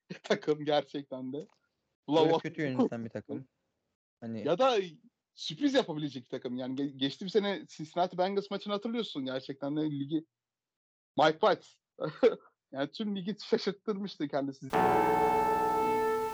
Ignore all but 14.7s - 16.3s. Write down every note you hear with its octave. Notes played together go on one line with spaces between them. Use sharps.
B1 E2 A4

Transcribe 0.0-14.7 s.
takım gerçekten de. O- kötü yöneten bir takım. Hani ya da sürpriz yapabilecek bir takım. Yani ge- geçtiğim sene Cincinnati Bengals maçını hatırlıyorsun gerçekten de ligi. Mike White yani tüm ligi şaşırttırmıştı kendisi.